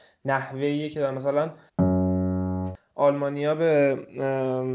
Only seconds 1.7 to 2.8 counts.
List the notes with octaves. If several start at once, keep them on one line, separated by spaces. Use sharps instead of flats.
F#2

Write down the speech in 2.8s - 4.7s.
آلمانیا به